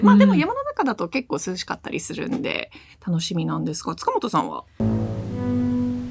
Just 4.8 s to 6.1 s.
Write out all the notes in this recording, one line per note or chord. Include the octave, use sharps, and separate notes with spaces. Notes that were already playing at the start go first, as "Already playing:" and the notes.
Already playing: A1 G2
G1 G2 B3